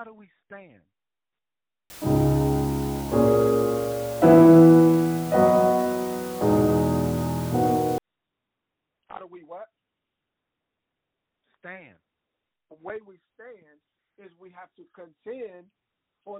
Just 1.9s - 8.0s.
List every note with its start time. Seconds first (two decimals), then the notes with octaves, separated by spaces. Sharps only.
2.02 C#2 C#3 G#3 D#4
3.12 A#2 A#3 C#4 G#4
4.22 E3 B3 E4 B4 E5
5.32 F#3 B3 F#4 B4 D#5
6.41 E2 B2 G#3 D#4
7.52 B2 A#3 D#4 F#4 B4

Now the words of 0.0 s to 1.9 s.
do we stand?